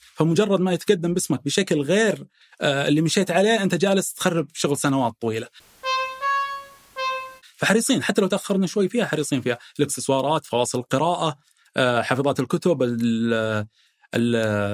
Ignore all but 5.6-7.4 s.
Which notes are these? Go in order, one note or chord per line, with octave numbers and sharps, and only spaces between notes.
C5
C#5
C5